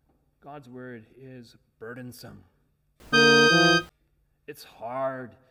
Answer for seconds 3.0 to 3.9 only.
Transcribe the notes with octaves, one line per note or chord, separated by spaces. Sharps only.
D3 A#3 A#4 D#6 G6
E3 F3 F4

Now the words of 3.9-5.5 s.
It's hard.